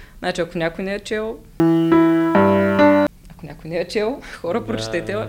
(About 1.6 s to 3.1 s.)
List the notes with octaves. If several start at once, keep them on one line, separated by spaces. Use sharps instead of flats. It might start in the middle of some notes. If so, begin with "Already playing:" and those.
Already playing: E3
E4
G2
D4